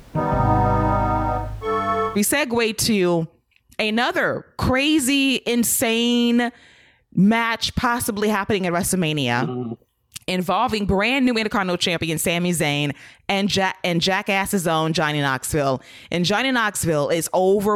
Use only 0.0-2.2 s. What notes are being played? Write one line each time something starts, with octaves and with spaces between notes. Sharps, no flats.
D#3 G3 B3 D#4
G#1 C3
G2 A4 C#6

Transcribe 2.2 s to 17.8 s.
we segue to another crazy, insane match possibly happening at WrestleMania. Involving brand new Intercontinental champion Sami Zayn and Jack and Jackass's own Johnny Knoxville. And Johnny Knoxville is over